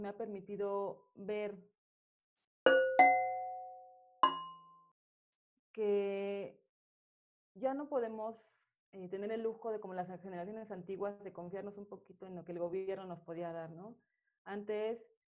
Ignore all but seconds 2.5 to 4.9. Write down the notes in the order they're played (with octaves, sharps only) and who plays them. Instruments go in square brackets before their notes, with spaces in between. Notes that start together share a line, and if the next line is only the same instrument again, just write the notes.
[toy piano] C5
F#5
C6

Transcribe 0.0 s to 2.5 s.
me ha permitido ver